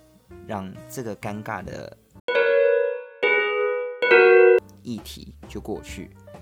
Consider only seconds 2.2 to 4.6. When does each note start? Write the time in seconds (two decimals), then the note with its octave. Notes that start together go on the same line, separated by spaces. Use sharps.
2.28 B4
2.35 A#4 C#5
3.23 G#4 B4
4.02 B4
4.11 F#4 A#4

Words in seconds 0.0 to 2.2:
让这个尴尬的